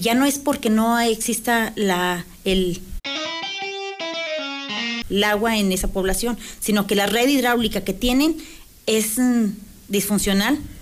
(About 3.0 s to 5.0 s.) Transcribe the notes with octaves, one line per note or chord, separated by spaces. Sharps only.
C#4
D#4
E4
G4
G4
E4
E4
D#4
C#4
G#3
A#3